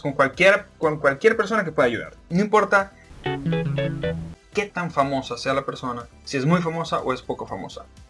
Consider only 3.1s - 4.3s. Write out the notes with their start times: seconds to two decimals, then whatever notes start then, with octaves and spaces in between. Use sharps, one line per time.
3.26 C#3 F#4 A4
3.46 E3
3.52 G#4 B4
3.65 C#3
3.78 A4 C#5
3.84 E3
4.03 E2 B4 D5